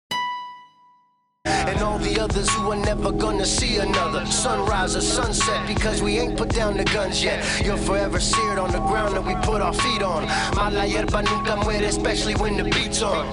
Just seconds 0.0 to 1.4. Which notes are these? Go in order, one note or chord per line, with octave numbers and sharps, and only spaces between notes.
B5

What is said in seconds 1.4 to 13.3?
And all the others who are never gonna see another sunrise or sunset because we ain't put down the guns yet. You're forever seared on the ground that we put our feet on. Mala hierba nunca muere, especially when the beat's on.